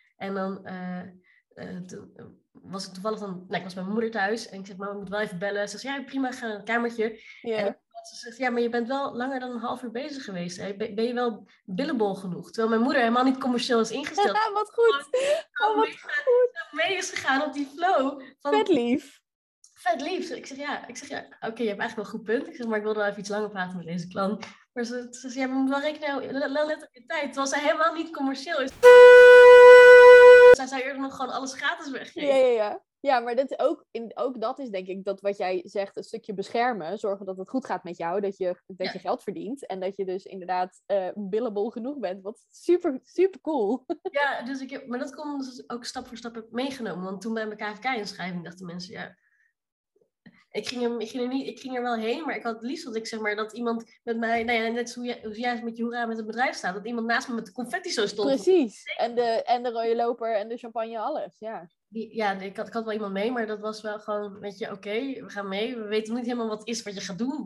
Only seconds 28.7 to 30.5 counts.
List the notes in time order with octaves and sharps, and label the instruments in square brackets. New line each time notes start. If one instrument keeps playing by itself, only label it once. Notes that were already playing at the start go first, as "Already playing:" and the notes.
[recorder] B4